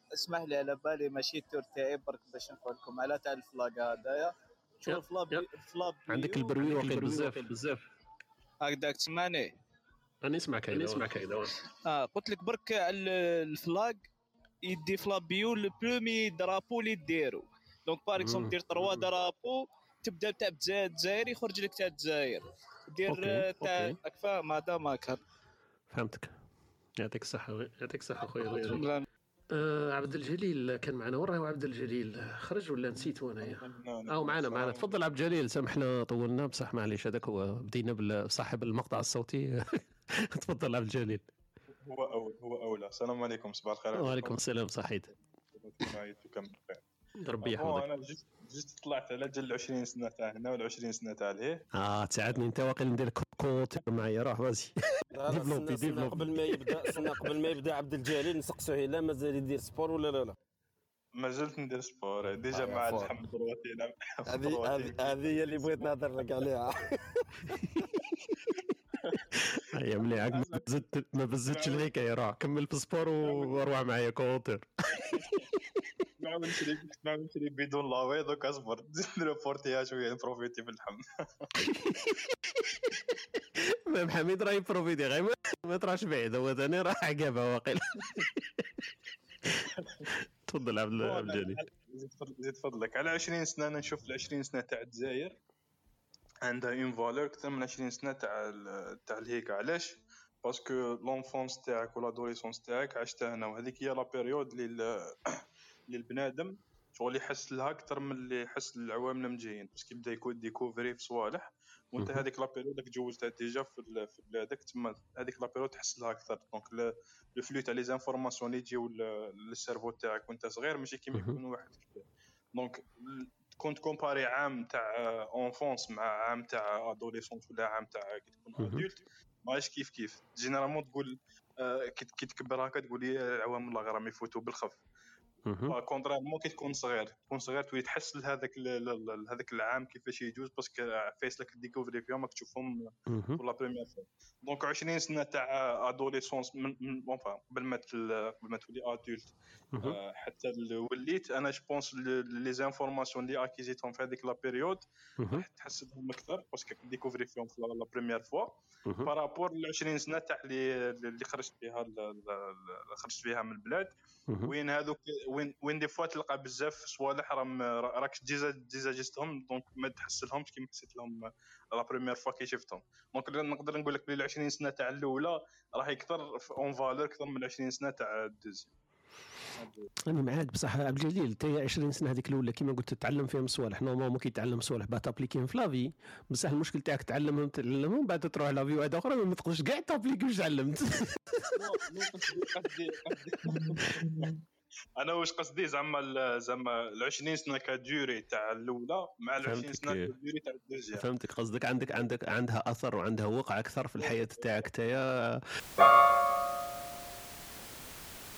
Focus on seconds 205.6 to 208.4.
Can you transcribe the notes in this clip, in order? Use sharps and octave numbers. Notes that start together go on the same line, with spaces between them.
C#5 D5 F5 C#6 D#6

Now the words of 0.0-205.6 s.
اسمح لي على بالي ماشي ال tour تاعي برك باش نقول لكم على تاع ال flag هذايا. شوف الفلاب الفلاب عندك البروي واقيل بزاف. بزاف. هكذاك تسمعني؟ أنا نسمعك هيدا نسمعك هيدا آه قلت لك برك على الفلاق يدي فلاب بيو لو برومي درابو اللي ديرو. دونك بار إكزومبل. دير تروا درابو تبدا تاع الجزائر يخرج لك تاع الجزائر. دير تاع. راك فاهم هذا ماك فهمتك. يعطيك الصحة يعطيك الصحة خويا. آه عبد الجليل كان معنا. وين راهو عبد الجليل خرج ولا نسيتو انايا أو معنا معنا. تفضل عبد الجليل سامحنا طولنا. بصح معليش هذاك هو بدينا بصاحب المقطع الصوتي. تفضل عبد الجليل. هو اول هو أولى. السلام عليكم. صباح الخير. وعليكم السلام صحيت. ربي يحفظك. أنا juste juste طلعت على جل 20 سنة تاع هنا ولا 20 سنة تاع لهيه آه تساعدني. أنت واقيلا ندير équipe معايا. روح لا développer développer قبل ما يبدا استنى قبل ما يبدأ عبد الجليل نسقسوه لا مازال يدير sport ولا لا لا؟ ما زلت ندير سبور. ديجا مع. الحمد هذه هذه هذه هي اللي بغيت نهضر لك عليها. هيا مليح ما زدت ما بزدتش الحكاية روح كمل في السبور وأروح معايا كوتر. نعمل شريك نعمل شريك بدون لاوي دوك اصبر نريبورتيها شوية نبروفيتي بالحم مام حميد راه يبروفيتي غير ما- تراش بعيد هو ثاني راه عقابها واقيلا تفضل عبد الجليل. زيد فضلك. على 20 سنة أنا نشوف ال 20 سنة تاع الجزائر. عندها une valeur أكثر من 20 سنة تاع تاع الهيك. علاش؟ parce que l'enfance تاعك ولا l'adolescence تاعك عشتها هنا وهذيك هي la période اللي ال- اللي البنادم شغل يحس لها أكثر من اللي يحس للعوام اللي جايين parce que يبدأ يكون découvrir في صوالح وأنت. هذيك la période راك جوزتها déjà في في بلادك تما هذيك la période تحس لها أكثر. donc le flux تاع les informations اللي يجيو لل cerveau تاعك وأنت صغير ماشي كيما. يكون واحد. كبير donc كنت comparer عام تاع enfance مع عام تاع adolescence ولا عام تاع كي تكون. adulte ماهيش كيف كيف généralement تقول آه، كي تكبر هكا تقول لي العوام الله راهم يفوتوا بالخف. contrairement كي تكون صغير تكون صغير تولي تحس لهذاك هذاك العام كيفاش يجوز parce que فايس لك découvrir فيهم راك تشوفهم. pour la première fois donc 20 سنه تاع adolescence enfin قبل ما قبل ما تولي adulte حتى وليت أنا je pense les informations اللي acquis يتهم في هذيك la période مهم. تحس بهم أكثر parce que découvrir فيهم في la première fois. par rapport ل 20 سنه تاع اللي خرجت فيها خرجت فيها من البلاد. وين هذوك وين وين des fois تلقى بزاف صوالح راهم راك déjà déjà جزتهم donc ما تحس لهمش كيما حسيت لهم la première fois كي شفتهم. donc نقدر نقول لك بلي 20 سنة تاع الأولى راهي أكثر une valeur أكثر من 20 سنة تاع ال deuxième. أنا معاك بصح عبد الجليل انت 20 سنة هذيك الأولى كيما قلت تتعلم فيهم صوالح. normalement كي تتعلم صوالح باه t'appliquer يهم في la vie بصح المشكل تاعك تعلمهم تعلمهم بعد تروح la vie واحدة أخرى ما تقدرش كاع t'appliquer واش تعلمت أنا واش قصدي؟ زعما زعما ال 20 سنة cadrée تاع الأولى مع ال 20 سنة. cadrée تاع ال deuxième. فهمتك. قصدك عندك عندك عندها أثر وعندها وقع أكثر في الحياة تاعك تايا